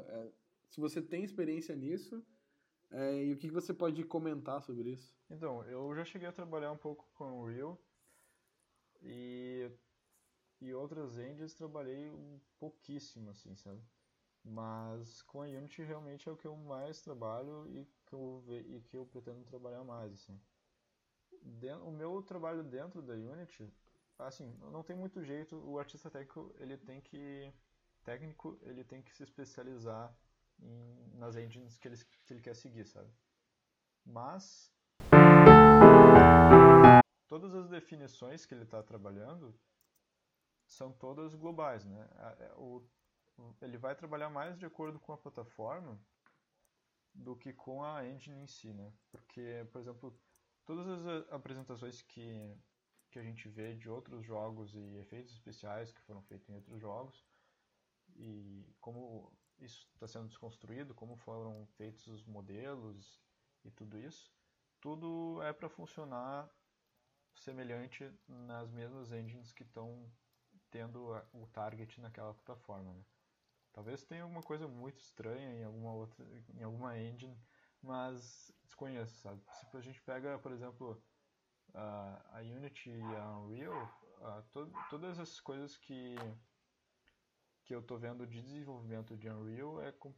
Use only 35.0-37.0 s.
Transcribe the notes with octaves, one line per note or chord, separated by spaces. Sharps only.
D3 F3
D2 A4
C3 E3 G#3 B3
E2
C3 E3
B2 G#5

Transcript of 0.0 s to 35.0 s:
é, se você tem experiência nisso, é, e o que você pode comentar sobre isso? Então, eu já cheguei a trabalhar um pouco com o Unreal e, e outras engines trabalhei um pouquíssimo, assim, sabe? Mas com a Unity realmente é o que eu mais trabalho e que eu, e que eu pretendo trabalhar mais, assim. O meu trabalho dentro da Unity, assim, não tem muito jeito, o artista técnico, ele tem que técnico, ele tem que se especializar em, nas engines que ele, que ele quer seguir, sabe? Mas